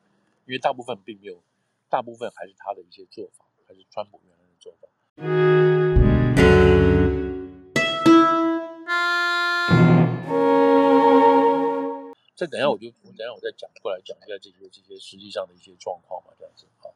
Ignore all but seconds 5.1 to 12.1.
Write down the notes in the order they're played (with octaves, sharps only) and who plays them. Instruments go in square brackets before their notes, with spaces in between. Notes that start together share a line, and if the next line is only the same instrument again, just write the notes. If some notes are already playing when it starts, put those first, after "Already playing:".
[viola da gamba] D#3 F#4 G#4
[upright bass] G#2 B2 [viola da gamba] D3 G3 G#3
[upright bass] C#2 [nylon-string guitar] F#2 D3 F#3 [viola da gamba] C#4 F#4
[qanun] E5
E4
[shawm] F4
[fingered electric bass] B2 E3 F3
[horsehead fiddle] C#4 A#4